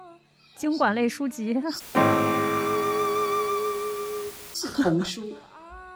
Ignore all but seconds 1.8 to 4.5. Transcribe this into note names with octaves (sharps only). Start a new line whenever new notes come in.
G#1 A2 C4 G#4 D6